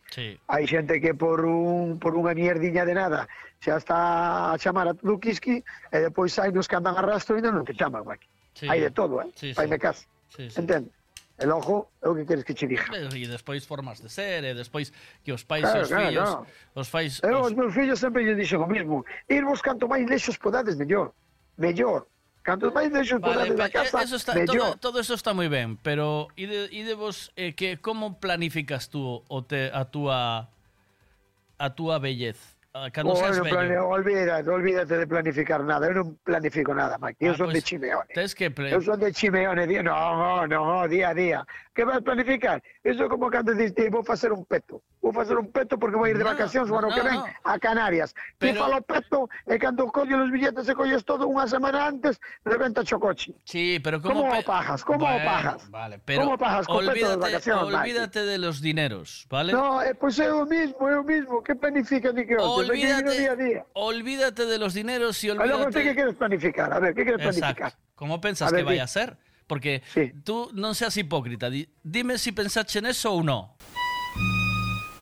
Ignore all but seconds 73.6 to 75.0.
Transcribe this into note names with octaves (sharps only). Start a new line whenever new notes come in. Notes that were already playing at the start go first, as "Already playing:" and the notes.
B5
A1 F#3 D#6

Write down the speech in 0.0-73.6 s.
Sí. Hai xente que por un por unha mierdiña de nada xa está a chamar a todo quisqui e depois hai nos que andan arrastro e non te chaman aquí. Sí. Hai de todo, eh? Sí, Faime sí. caso. Sí, sí. Entende? E logo é o que queres que che dixa. E despois formas de ser, e despois que os pais claro, e os claro, fillos... No. Os pais, eu, os... os meus fillos sempre lle dixen o mesmo. Irvos canto máis lexos podades, mellor. Mellor. Canto máis da Vale, pa- casa, eso está, mellor. todo, todo eso está moi ben, pero ide, ide vos eh, que como planificas tú o te, a túa a túa bellez? Cando Oh, seas vello. olvídate, olvídate de planificar nada. Eu non planifico nada, Mike. Eu Ah, son de pois, Chimeone. Tes que ple- Eu son de Chimeone, día, no, no, día a día. Que vas planificar? Iso é como cando diste, vou facer un peto. Vou facer un peto porque vou ir de vacacións o ano no, que no. a Canarias. Pero- falo peto e cando colles os billetes e colles todo unha semana antes, reventa o coche. Sí, pero como ¿Cómo pe- pagas? ¿Cómo Bueno, pagas? Vale, pero ¿Cómo pagas con peto de olvídate, Mike? olvídate de los dineros, ¿vale? No, eh, pois é o mismo, é o mismo. Que planifica ni que outro? No día a día. olvídate de los dineros y olvídate ti que queres planificar? A ver, que queres planificar? ¿Cómo pensas A ver, que vaya a ser? Porque tú non seas hipócrita. Di- dime si pensache en eso ou no.